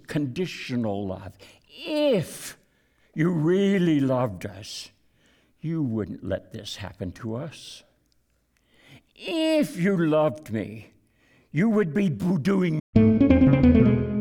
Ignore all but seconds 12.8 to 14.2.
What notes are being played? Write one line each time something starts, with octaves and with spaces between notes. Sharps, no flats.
G#2 A3
C#4
E2 C4
C4
C#3
C4
E2 B3
A3
B2
G#3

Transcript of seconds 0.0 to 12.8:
conditional love. If you really loved us, you wouldn't let this happen to us. If you loved me, you would be doing